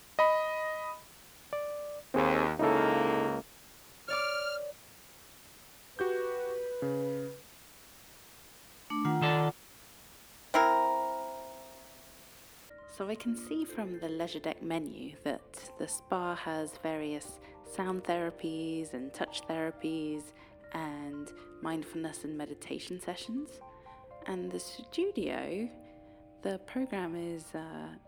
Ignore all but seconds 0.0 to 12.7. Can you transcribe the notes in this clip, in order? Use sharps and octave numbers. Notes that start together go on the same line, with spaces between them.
D#5 B5
D5
D#2 C4 G#4
C#2 C#3 A#3 D#4 E4 A4
C#5 D5 D6 F6
F#4 G4 B4 G6
C#3
A3 D4 D6
D#3 F4 F#5
D#3 A4 D5
C4 E4 A#4